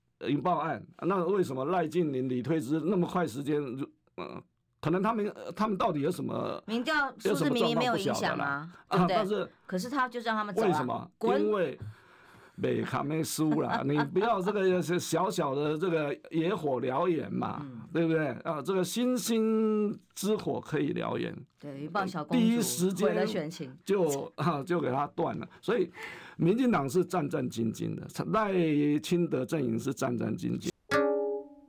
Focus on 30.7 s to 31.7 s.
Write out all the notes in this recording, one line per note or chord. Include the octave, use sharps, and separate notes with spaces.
C#4 D4 G#4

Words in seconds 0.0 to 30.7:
引爆案，那为什么赖静林、李推之那么快时间？嗯，可能他们他们到底有什么民调数字明明没有影响吗？对不对？但是可是他就让他们走为什么？因为。被卡梅输啦， 你不要这个是小小的这个野火燎原嘛，嗯、对不对啊？这个星星之火可以燎原，对，报小公主第一时间就 啊就给他断了。所以，民进党是战战兢兢的，赖清德阵营是战战兢兢的。